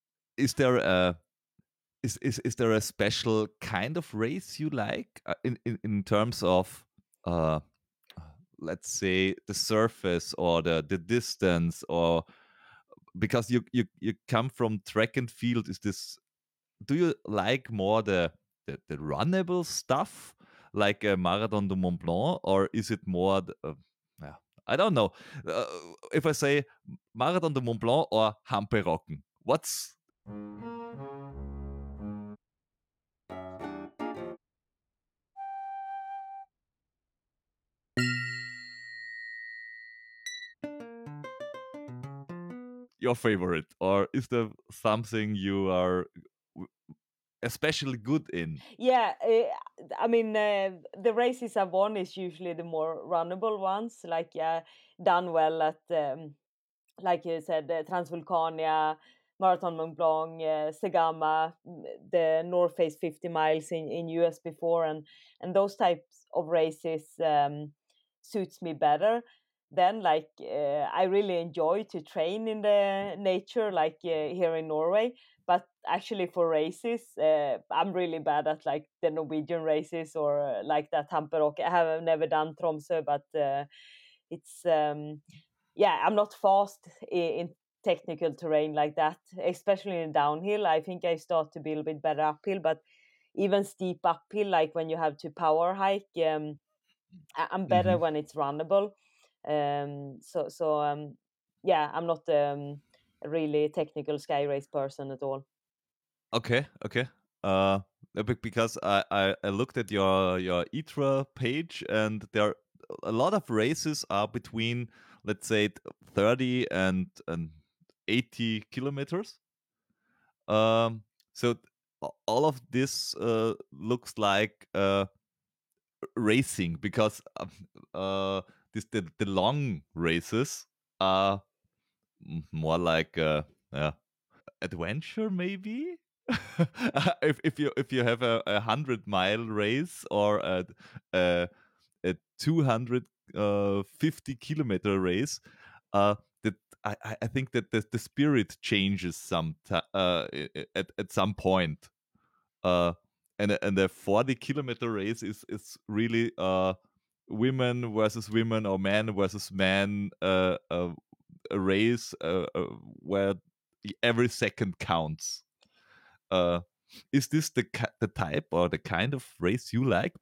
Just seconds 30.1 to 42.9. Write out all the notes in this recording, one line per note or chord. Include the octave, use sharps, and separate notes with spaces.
G#2
A#3
C#3
C#2
G#2
F#2 E5
E2 G3 D4 F#5
A#3 D4 D#4 F4 G#4
D#2 F3 G4
G5
B2 F6 A#6 B6 E7
B6
D4
A#3
D3
C5
D5
C5
D4
B2
C#3
F3
B3